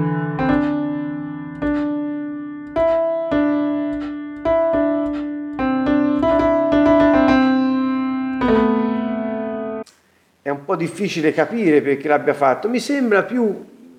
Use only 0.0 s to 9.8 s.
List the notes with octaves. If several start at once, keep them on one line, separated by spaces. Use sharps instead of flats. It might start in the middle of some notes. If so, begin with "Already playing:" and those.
Already playing: D3 E3
C4
D4
D4
E4
D4
E4
D4
C4
D4
E4
D4
E4
D4
E4
D4
C4
C4
B3
A3
B3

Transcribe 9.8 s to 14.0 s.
è un po' difficile capire perché l'abbia fatto. Mi sembra più